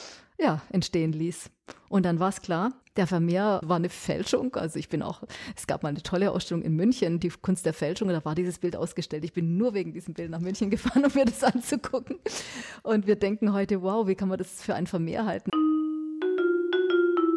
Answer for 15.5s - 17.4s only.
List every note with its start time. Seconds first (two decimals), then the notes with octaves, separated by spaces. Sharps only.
15.53 D#4
16.22 F#4
16.38 F4
16.73 F#4
16.90 F4
17.17 E4